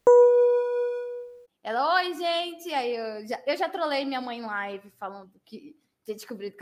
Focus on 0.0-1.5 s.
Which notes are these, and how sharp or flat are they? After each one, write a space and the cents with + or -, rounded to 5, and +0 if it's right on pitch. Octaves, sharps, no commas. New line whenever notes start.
B4 -25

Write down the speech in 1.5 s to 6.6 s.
Ela, oi, gente. Aí eu já, eu já trolei minha mãe em live, falando que tinha descobrido que